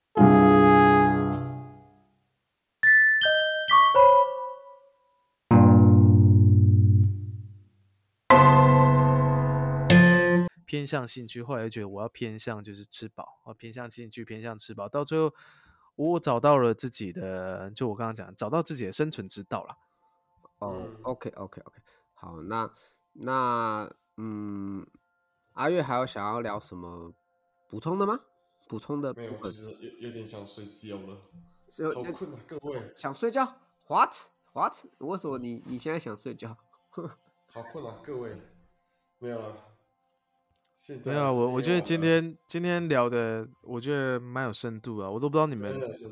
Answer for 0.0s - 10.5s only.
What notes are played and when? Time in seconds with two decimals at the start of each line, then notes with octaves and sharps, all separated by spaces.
0.17 C2 G2 F4 G#4
2.83 A6 B6
3.21 D#5 G6 G7
3.68 C#6 D6 B6 G7
3.94 C5 C#5 B5
5.51 G2 A#2
8.30 F#1 B3 C5 A5 C6 B6
9.90 F3